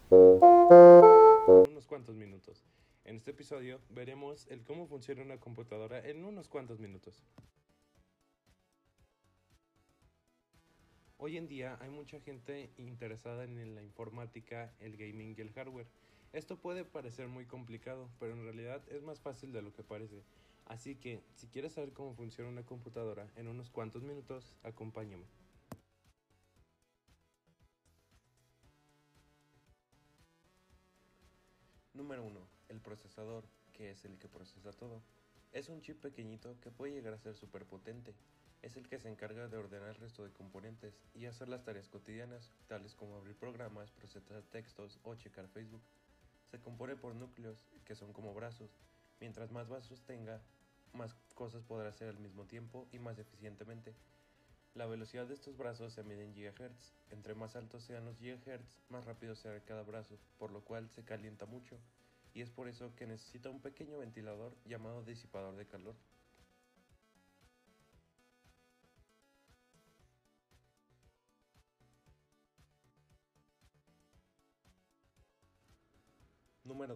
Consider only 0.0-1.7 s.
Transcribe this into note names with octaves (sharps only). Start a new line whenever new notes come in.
F#2
F4
F3
A4
F#2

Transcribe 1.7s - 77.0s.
unos cuantos minutos. En este episodio veremos el cómo funciona una computadora en unos cuantos minutos. Hoy en día hay mucha gente interesada en la informática, el gaming y el hardware. Esto puede parecer muy complicado, pero en realidad es más fácil de lo que parece. Así que, si quieres saber cómo funciona una computadora en unos cuantos minutos, acompáñame. Número 1. El procesador, que es el que procesa todo. Es un chip pequeñito que puede llegar a ser súper potente. Es el que se encarga de ordenar el resto de componentes y hacer las tareas cotidianas, tales como abrir programas, procesar textos o checar Facebook. Se compone por núcleos, que son como brazos. Mientras más brazos tenga, más cosas podrá hacer al mismo tiempo y más eficientemente. La velocidad de estos brazos se mide en GHz. Entre más altos sean los GHz, más rápido será cada brazo, por lo cual se calienta mucho, y es por eso que necesita un pequeño ventilador llamado disipador de calor. Número